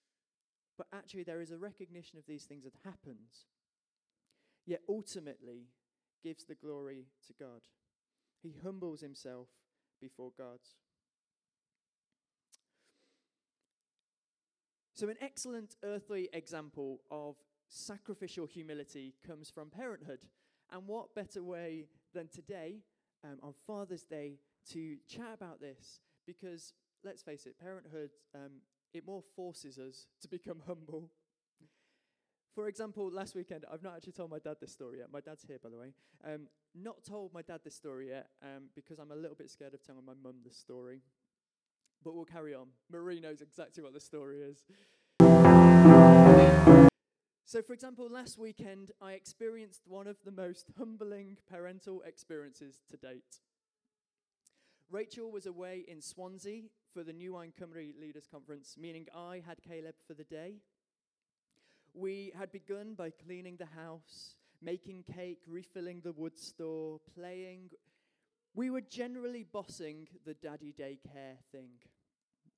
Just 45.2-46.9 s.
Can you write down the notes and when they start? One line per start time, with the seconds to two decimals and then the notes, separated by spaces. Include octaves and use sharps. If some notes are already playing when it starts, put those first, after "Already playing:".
Already playing: F2 C3 E3
45.45 F2
45.85 C3 E3
46.25 D#2
46.67 C#3 E3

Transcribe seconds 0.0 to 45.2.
But actually, there is a recognition of these things that happens, yet ultimately gives the glory to God. He humbles himself before God. So, an excellent earthly example of sacrificial humility comes from parenthood. And what better way than today, um, on Father's Day, to chat about this? Because let's face it, parenthood, um, it more forces us to become humble. For example, last weekend, I've not actually told my dad this story yet. My dad's here, by the way. Um, not told my dad this story yet um, because I'm a little bit scared of telling my mum this story but we'll carry on. Marie knows exactly what the story is.